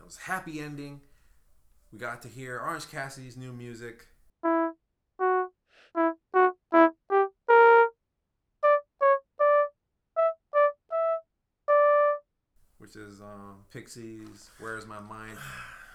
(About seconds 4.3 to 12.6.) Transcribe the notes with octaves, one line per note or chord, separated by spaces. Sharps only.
E4
F#4
E4
F#4
E4
G4
A#4
D5
C#5
D5
E5
D5
E5
D5